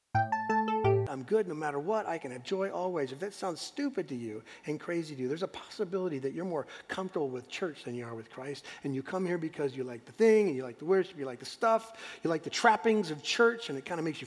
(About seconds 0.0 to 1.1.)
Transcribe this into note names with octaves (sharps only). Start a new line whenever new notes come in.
A2 G5
A5
A3 A5
A4
A2 G4